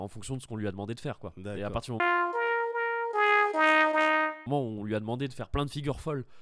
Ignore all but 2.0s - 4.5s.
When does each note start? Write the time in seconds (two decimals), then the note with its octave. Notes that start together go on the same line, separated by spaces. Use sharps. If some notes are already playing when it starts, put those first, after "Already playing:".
Already playing: F4
2.33 A#4
2.73 A#4
3.13 G#4
3.54 D#4
3.94 D#4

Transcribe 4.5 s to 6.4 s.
moment où on lui a demandé de faire plein de figures folles